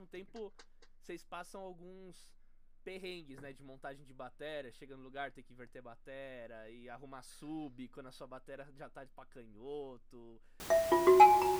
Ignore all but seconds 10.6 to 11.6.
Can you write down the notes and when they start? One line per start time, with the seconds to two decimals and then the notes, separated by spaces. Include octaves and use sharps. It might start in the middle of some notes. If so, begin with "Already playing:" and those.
10.70 E5
10.92 F4
11.07 F#4
11.20 G#5
11.42 A#5